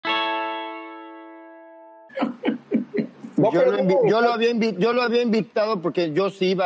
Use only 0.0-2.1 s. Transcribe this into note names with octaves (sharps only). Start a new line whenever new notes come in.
E4 A4 C#5